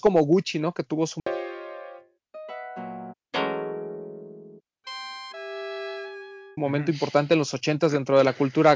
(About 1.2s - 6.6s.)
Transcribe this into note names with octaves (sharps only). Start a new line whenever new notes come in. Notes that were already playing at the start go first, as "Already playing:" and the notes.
F4 G4 C5 C#5 D#5
D#5
B4 E5 F#5
A#2 F#3
E3 F#3 G#3 A3 C#4 A#4
G5 C6
G4 E5 G#5